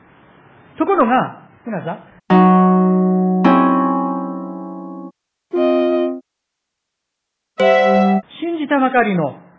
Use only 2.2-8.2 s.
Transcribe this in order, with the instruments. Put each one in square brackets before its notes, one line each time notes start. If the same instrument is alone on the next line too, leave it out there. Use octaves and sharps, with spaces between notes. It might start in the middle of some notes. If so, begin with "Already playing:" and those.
[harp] F#3 D#4
C4 C#4 E4 G#4
[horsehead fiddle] C4 D#5 [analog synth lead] F4
[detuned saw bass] G3 [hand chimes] C5 [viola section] E5 [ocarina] F#5